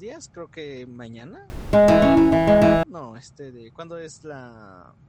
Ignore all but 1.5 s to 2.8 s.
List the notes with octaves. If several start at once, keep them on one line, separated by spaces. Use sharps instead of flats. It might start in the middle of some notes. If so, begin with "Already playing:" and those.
G#3
E3
C#4
E3
E3
G#3
E3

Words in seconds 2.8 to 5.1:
no, este de ¿cuándo es la